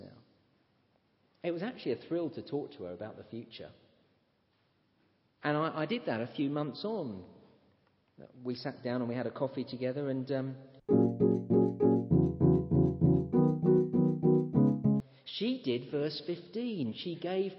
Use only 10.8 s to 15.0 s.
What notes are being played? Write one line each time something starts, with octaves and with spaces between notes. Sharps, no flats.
A#2 F#3 C#4 G#4
A#2 F#3 C#4 G#4
A#2 F#3 C#4 G#4
A#2 F#3 C#4 G#4
E2 C#3 F#3
E2 C#3 F#3
E2 C#3 F#3
E2 C#3 F#3
D#3 F#3 B3 F#4
D#3 F#3 B3 F#4
D#3 F#3 B3 F#4
D#3 F#3 B3 F#4
C#3 G#3 B3 D#4
C#3 G#3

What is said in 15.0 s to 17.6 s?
she did verse 15. She gave